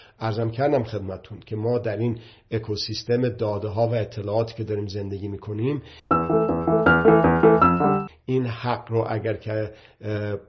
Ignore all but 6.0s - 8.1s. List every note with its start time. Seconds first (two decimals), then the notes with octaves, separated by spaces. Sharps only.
6.11 E2 E6
6.29 E3 A3
6.49 E2
6.67 E3 A3
6.86 E2 F6
7.05 E3 A3
7.24 E2
7.43 E3 A3
7.62 F2 E6
7.80 D3 G3